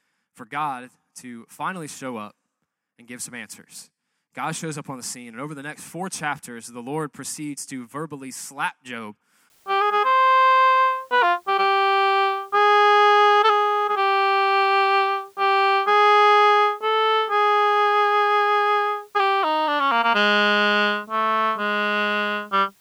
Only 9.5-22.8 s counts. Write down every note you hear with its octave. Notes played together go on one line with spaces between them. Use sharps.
G4
G#4
G#4
C5
B4
F4
G4
G4
G#4
A4
G#4
G#4
G4
G4
G#4
A4
G#4
G#4
G4
D#4
D4
C#4
A#3
A#3
G#3
A3
G#3
G3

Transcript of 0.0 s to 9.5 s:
for God to finally show up and give some answers. God shows up on the scene, and over the next four chapters, the Lord proceeds to verbally slap Job